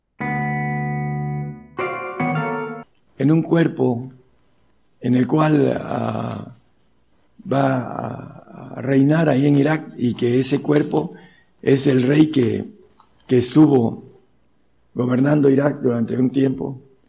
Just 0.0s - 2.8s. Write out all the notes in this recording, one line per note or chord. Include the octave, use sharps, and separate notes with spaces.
D2 B3
F#4 C5 D5 E5 F5
D#3 B3 C#5
A#3 A4 C#5 F5